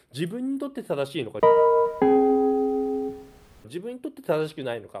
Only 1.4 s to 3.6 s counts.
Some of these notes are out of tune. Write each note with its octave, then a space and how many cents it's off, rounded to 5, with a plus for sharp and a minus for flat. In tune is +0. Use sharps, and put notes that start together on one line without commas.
A#4 +0 D#5 +0 B5 +0
C4 +30 G#4 +10 G5 -30